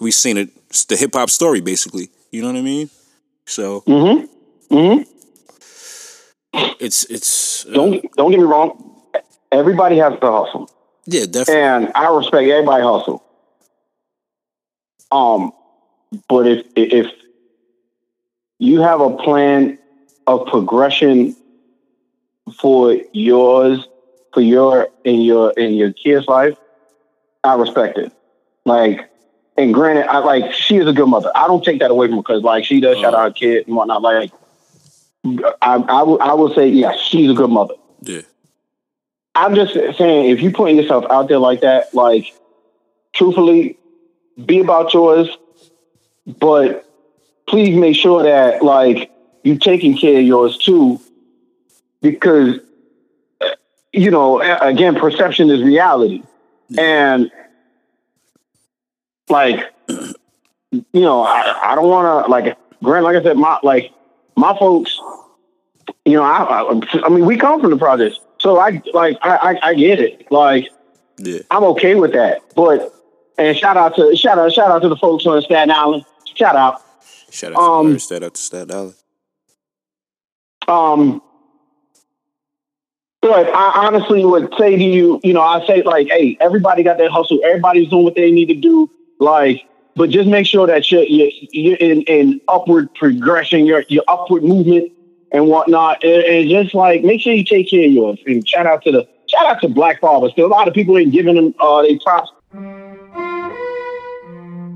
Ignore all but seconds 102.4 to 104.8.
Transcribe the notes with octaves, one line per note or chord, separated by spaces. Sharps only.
G3
F4
B4
F3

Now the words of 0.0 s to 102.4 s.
We've seen it. It's the hip hop story, basically. You know what I mean? So Mm-hmm. Mm-hmm. it's it's uh, Don't don't get me wrong. Everybody has to hustle. yeah, definitely. and I respect everybody hustle. Um, but if if you have a plan of progression for yours, for your in your in your kid's life, I respect it. Like, and granted, I like she is a good mother. I don't take that away from her because like she does shout out her mm. kid and whatnot. Like, I I will say yeah, she's a good mother. Yeah. I'm just saying, if you putting yourself out there like that, like, truthfully, be about yours, but please make sure that, like, you taking care of yours too, because, you know, again, perception is reality, and like, you know, I, I don't want to like, Grant, like I said, my like my folks, you know, I, I, I mean, we come from the projects, so I like, I, I, I get it. Like, Yeah. I'm okay with that. But and shout out to shout out shout out to the folks on Staten Island. Shout out. Shout out Um, to shout out to Stat Dollar. Um, but I honestly would say to you, you know, I say like, hey, everybody got their hustle. Everybody's doing what they need to do. Like, but just make sure that you're you're, you're in, in upward progression, your your upward movement and whatnot, and, and just like make sure you take care of yours. And shout out to the shout out to Black fathers. A lot of people ain't giving them uh, they props.